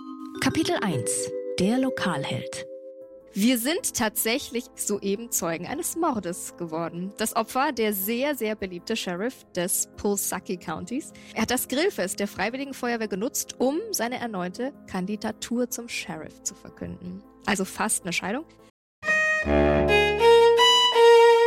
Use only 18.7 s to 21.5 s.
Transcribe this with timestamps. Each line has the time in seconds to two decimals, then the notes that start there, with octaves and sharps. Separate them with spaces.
19.04 D#5
19.47 D2
19.89 G#4
20.19 A#4
20.57 B5
20.94 A#4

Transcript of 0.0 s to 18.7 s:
Kapitel 1. Der Lokalheld. Wir sind tatsächlich soeben Zeugen eines Mordes geworden. Das Opfer, der sehr, sehr beliebte Sheriff des Pulsaki Countys. Er hat das Grillfest der Freiwilligen Feuerwehr genutzt, um seine erneute Kandidatur zum Sheriff zu verkünden. Also fast eine Scheidung.